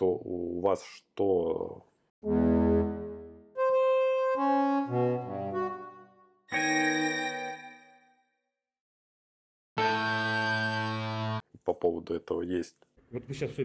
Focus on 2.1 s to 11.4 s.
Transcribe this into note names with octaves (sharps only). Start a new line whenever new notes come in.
E2 G#3
C5
C5
C#4
B2
G2
F#4
D#3 B3 C#5 G5 G#5 A#6
A2 A4 G6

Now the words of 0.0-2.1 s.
у, у вас что